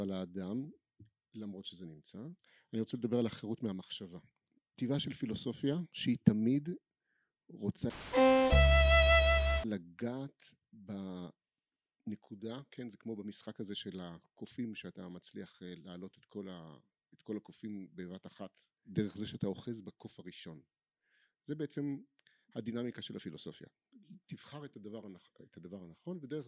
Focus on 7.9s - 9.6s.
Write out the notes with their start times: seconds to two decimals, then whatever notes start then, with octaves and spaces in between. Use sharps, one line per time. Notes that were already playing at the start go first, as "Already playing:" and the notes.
8.14 C4
8.52 C#2 E5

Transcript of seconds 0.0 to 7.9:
על האדם למרות שזה נמצא. אני רוצה לדבר על החירות מהמחשבה. טבעה של פילוסופיה שהיא תמיד רוצה